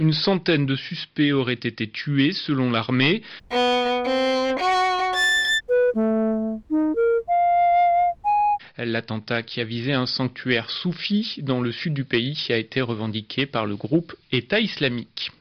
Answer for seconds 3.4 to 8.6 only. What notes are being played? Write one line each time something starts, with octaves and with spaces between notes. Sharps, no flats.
B3
C4
F#4
A6
B4
A3
D#4
A#4
F5
G#5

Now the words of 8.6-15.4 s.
L'attentat qui a visé un sanctuaire soufi dans le sud du pays a été revendiqué par le groupe État islamique.